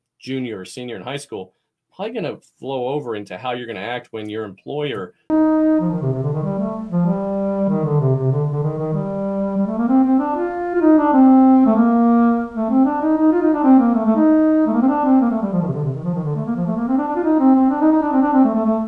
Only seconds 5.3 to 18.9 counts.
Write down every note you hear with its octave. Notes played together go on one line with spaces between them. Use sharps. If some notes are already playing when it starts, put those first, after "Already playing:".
Already playing: D#4
F3
D#3
C3
C3
D3
D#3
G3
A3
F3
G3
D#3
D3
C3
C3
D3
D3
D#3
D#3
G3
G3
A3
A#3
C4
C4
D4
F4
F4
D#4
D4
C4
A3
A#3
A3
C4
D4
D#4
D#4
F4
D#4
D4
C4
A#3
A3
A3
D#4
A3
A#3
C4
D4
C4
A#3
A3
G3
F3
D#3
C3
D3
C3
D#3
F3
D#3
D3
A3
A#3
F3
A3
A#3
C4
D4
D4
F4
D#4
C4
C4
D4
D#4
D#4
D4
C4
D4
C4
A3
A3
A3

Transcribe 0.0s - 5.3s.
junior or senior in high school, probably going to flow over into how you're going to act when your employer